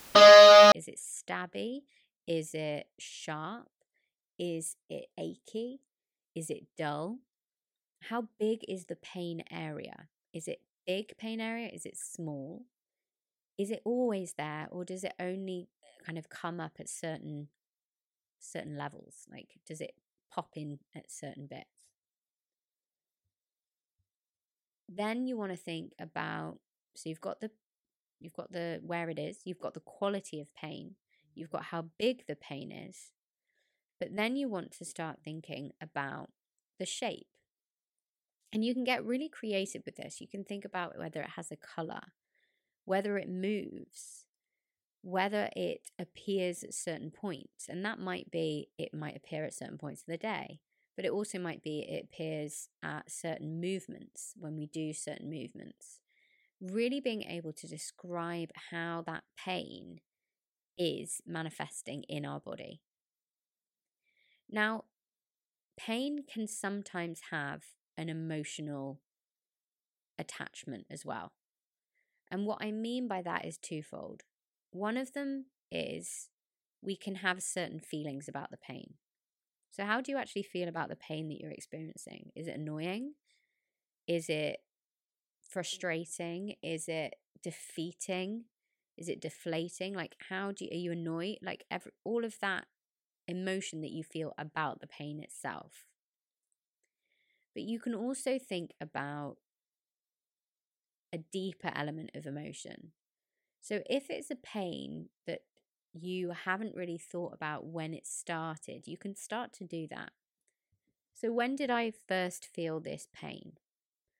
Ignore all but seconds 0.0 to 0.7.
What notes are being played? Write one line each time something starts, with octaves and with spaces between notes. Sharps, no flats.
G#3 D#5